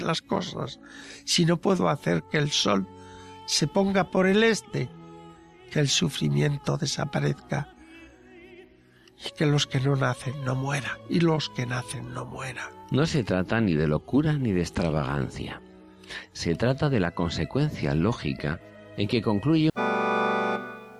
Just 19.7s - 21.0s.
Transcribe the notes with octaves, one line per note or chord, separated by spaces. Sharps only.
B2 G3 A3 B3 B4 D6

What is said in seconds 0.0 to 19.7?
las cosas, si no puedo hacer que el sol se ponga por el este, que el sufrimiento desaparezca y que los que no nacen no mueran y los que nacen no mueran? No se trata ni de locura ni de extravagancia. Se trata de la consecuencia lógica en que concluye